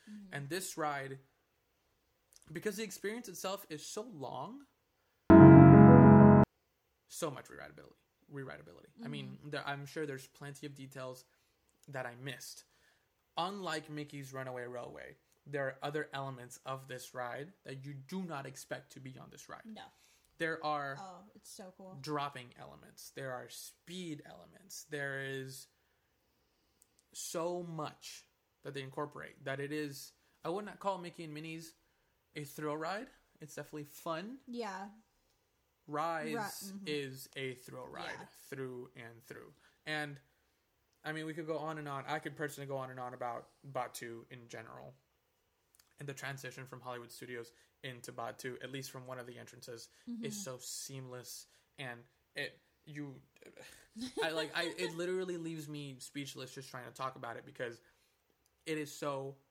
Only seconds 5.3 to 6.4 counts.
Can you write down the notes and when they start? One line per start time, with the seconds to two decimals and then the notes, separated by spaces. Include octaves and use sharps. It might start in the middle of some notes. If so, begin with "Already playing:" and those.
Already playing: F#2 G#3 E4
5.40 C#3
5.56 C#3
5.72 G#3
5.88 B3
6.04 G#3
6.20 G#3